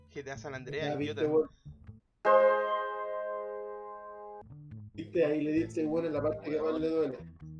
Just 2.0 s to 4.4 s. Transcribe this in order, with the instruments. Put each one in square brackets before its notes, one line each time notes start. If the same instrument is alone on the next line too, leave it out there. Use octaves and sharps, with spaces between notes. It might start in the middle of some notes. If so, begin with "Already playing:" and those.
[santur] G#3 C5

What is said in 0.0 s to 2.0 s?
GTA San Andreas, viste, idiota.